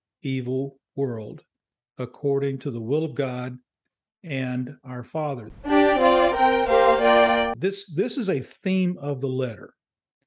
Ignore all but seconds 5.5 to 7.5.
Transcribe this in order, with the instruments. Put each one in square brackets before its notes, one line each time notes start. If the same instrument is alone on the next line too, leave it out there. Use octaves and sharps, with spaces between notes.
[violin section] D4 G4 D5
C4 F4 D5
C4 A#4 G5
A#3 G4 C5 F5
A#3 F4 D5 G5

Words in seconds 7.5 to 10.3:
This this is a theme of the letter.